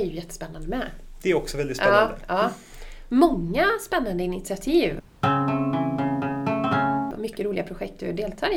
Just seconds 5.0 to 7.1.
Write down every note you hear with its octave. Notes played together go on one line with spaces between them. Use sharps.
C#3 C4
A3
E3
C#3
C#3
A3
C4
C#3 C#4